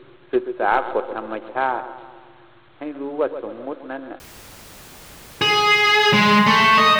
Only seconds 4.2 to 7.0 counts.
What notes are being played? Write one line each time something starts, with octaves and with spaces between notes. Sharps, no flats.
G#4
G#3
A3
D#5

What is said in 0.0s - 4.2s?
ศึกษากฎธรรมชาติให้รู้ว่าสมมุตินั้น